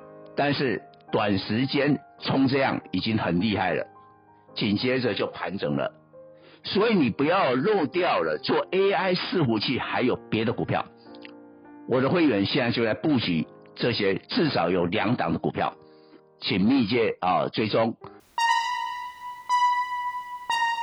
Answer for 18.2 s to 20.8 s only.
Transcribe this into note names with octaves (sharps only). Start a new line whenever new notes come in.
A#5
B5
B5
A#5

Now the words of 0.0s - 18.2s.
但是。短时间冲这样已经很厉害了，紧接着就盘整了，所以你不要漏掉了做 AI 伺服器还有别的股票。我的会员现在就在布局这些，至少有两档的股票，请密切啊追踪。